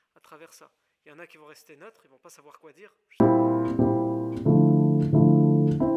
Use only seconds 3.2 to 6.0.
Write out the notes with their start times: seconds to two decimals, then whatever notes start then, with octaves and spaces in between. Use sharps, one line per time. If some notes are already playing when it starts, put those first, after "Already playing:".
Already playing: A#2 G3 C4 E4
3.79 A#2 G3 C4 E4
4.45 D3 F3 A3 E4
5.13 D3 F3 A3 E4
5.80 C4 E4